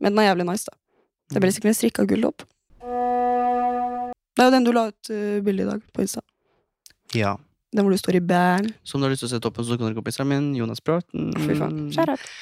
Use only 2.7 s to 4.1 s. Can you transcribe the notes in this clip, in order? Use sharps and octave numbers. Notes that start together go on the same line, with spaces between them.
B3